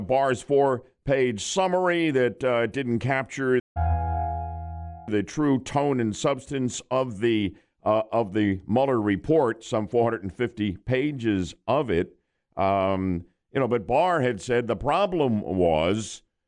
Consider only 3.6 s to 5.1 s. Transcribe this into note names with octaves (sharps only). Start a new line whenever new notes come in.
E2 F5 F#5 G#5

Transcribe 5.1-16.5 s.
the true tone and substance of the, uh, of the Mueller report, some 450 pages of it. Um, you know, but Barr had said the problem was,